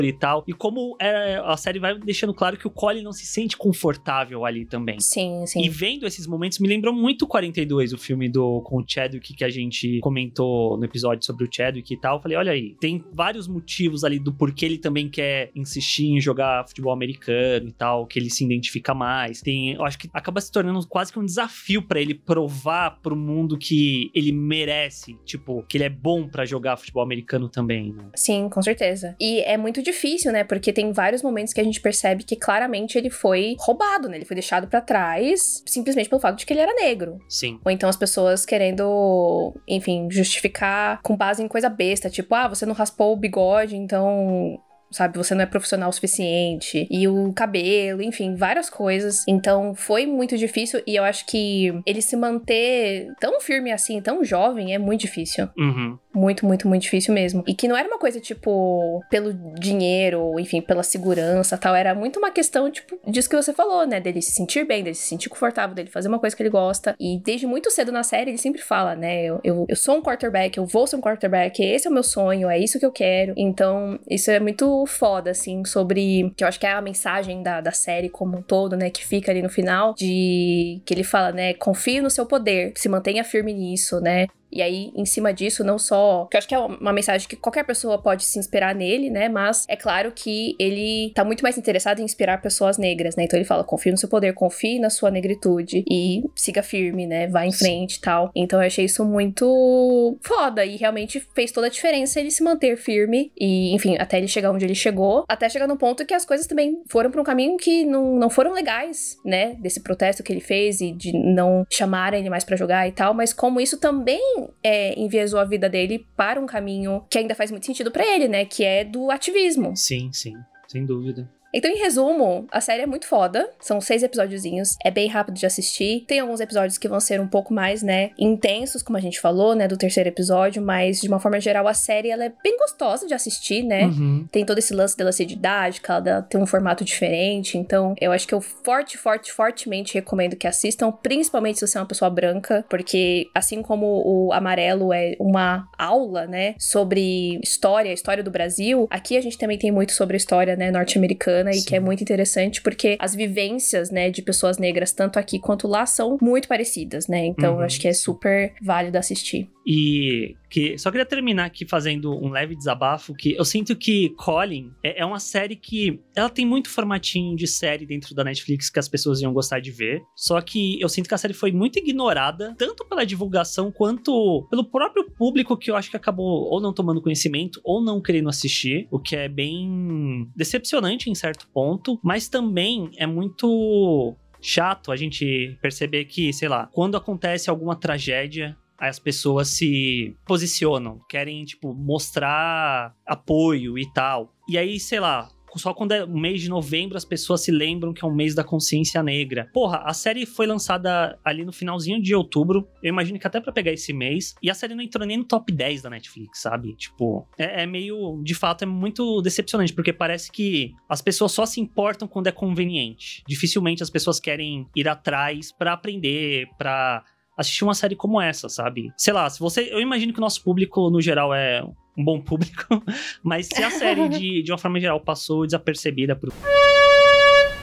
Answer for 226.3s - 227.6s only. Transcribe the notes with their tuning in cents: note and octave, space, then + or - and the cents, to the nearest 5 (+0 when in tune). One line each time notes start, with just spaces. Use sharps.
C#5 +40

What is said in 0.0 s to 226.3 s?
e tal. E como é, a série vai deixando claro que o Colin não se sente confortável ali também. Sim, sim. E vendo esses momentos, me lembrou muito o 42, o filme do, com o Chadwick que a gente comentou no episódio sobre o Chadwick e tal. Eu falei, olha aí, tem vários motivos ali do porquê ele também quer insistir em jogar futebol americano e tal, que ele se identifica mais. Tem, eu acho que acaba se tornando quase que um desafio pra ele provar pro mundo que ele merece, tipo, que ele é bom pra jogar futebol americano também, né? Sim, com certeza. E é muito difícil, né? Porque tem vários momentos que a gente percebe que claramente ele foi roubado, né? Ele foi deixado pra trás simplesmente pelo fato de que ele era negro. Sim. Ou então as pessoas querendo, enfim, justificar com base em coisa besta, tipo, ah, você não raspou o bigode, então. Sabe, você não é profissional o suficiente. E o cabelo, enfim, várias coisas. Então foi muito difícil. E eu acho que ele se manter tão firme assim, tão jovem, é muito difícil. Uhum. Muito, muito, muito difícil mesmo. E que não era uma coisa, tipo, pelo dinheiro, ou enfim, pela segurança tal. Era muito uma questão, tipo, disso que você falou, né? Dele se sentir bem, dele se sentir confortável, dele fazer uma coisa que ele gosta. E desde muito cedo na série, ele sempre fala, né? Eu, eu, eu sou um quarterback, eu vou ser um quarterback, esse é o meu sonho, é isso que eu quero. Então, isso é muito foda, assim, sobre. Que eu acho que é a mensagem da, da série como um todo, né? Que fica ali no final, de que ele fala, né? Confie no seu poder, se mantenha firme nisso, né? E aí, em cima disso, não só. Que eu acho que é uma mensagem que qualquer pessoa pode se inspirar nele, né? Mas é claro que ele tá muito mais interessado em inspirar pessoas negras, né? Então ele fala: confie no seu poder, confie na sua negritude e siga firme, né? Vá em frente e tal. Então eu achei isso muito foda e realmente fez toda a diferença ele se manter firme e, enfim, até ele chegar onde ele chegou. Até chegar no ponto que as coisas também foram pra um caminho que não, não foram legais, né? Desse protesto que ele fez e de não chamarem ele mais para jogar e tal. Mas como isso também é, enviesou a vida dele para um caminho que ainda faz muito sentido para ele, né? Que é do ativismo. Sim, sim, sem dúvida. Então, em resumo, a série é muito foda. São seis episódiozinhos. É bem rápido de assistir. Tem alguns episódios que vão ser um pouco mais, né, intensos, como a gente falou, né, do terceiro episódio. Mas, de uma forma geral, a série, ela é bem gostosa de assistir, né? Uhum. Tem todo esse lance dela ser didática, dela ter um formato diferente. Então, eu acho que eu forte, forte, fortemente recomendo que assistam. Principalmente se você é uma pessoa branca. Porque, assim como o Amarelo é uma aula, né, sobre história, história do Brasil, aqui a gente também tem muito sobre a história, né, norte-americana bacana e que é muito interessante porque as vivências, né, de pessoas negras, tanto aqui quanto lá, são muito parecidas, né? Então Uhum. eu acho que é super válido assistir. E que só queria terminar aqui fazendo um leve desabafo que eu sinto que Colin é, é uma série que ela tem muito formatinho de série dentro da Netflix que as pessoas iam gostar de ver. Só que eu sinto que a série foi muito ignorada, tanto pela divulgação quanto pelo próprio público que eu acho que acabou ou não tomando conhecimento ou não querendo assistir, o que é bem decepcionante em certo ponto, mas também é muito chato a gente perceber que, sei lá, quando acontece alguma tragédia, as pessoas se posicionam, querem, tipo, mostrar apoio e tal. E aí, sei lá. Só quando é o mês de novembro as pessoas se lembram que é um mês da consciência negra. Porra, a série foi lançada ali no finalzinho de outubro. Eu imagino que até pra pegar esse mês. E a série não entrou nem no top 10 da Netflix, sabe? Tipo, é, é meio. De fato, é muito decepcionante, porque parece que as pessoas só se importam quando é conveniente. Dificilmente as pessoas querem ir atrás pra aprender, pra assistir uma série como essa, sabe? Sei lá, se você. Eu imagino que o nosso público, no geral, é um bom público, mas se a série, de, de uma forma geral, passou desapercebida por